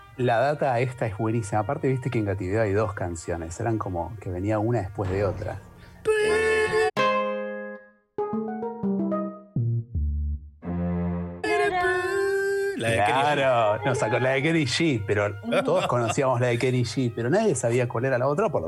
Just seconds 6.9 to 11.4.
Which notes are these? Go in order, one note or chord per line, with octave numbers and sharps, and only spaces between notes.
G#3 C5
G#4
A3
F#5
A#4
G3
E4
D#5
A#2
D2
F2